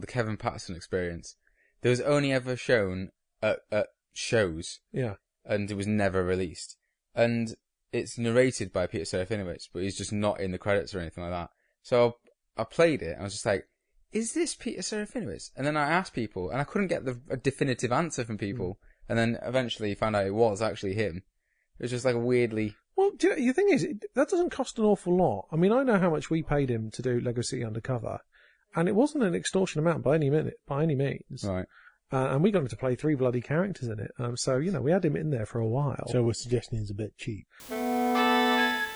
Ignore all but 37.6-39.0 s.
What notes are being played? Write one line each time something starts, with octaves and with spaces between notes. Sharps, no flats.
A3 B3
A4 B5 D6
G#6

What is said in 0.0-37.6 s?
The Kevin Patterson Experience. That was only ever shown at, at shows, yeah. and it was never released. And it's narrated by Peter Serafinowicz, but he's just not in the credits or anything like that. So I played it, and I was just like, "Is this Peter Serafinowicz?" And then I asked people, and I couldn't get the, a definitive answer from people. Hmm. And then eventually found out it was actually him. It was just like a weirdly Well, do you know, the thing is, it, that doesn't cost an awful lot. I mean, I know how much we paid him to do Lego City Undercover, and it wasn't an extortion amount by any minute, by any means. right. Uh, and we got him to play three bloody characters in it. Um, so you know we had him in there for a while. So we're suggesting he's a bit cheap.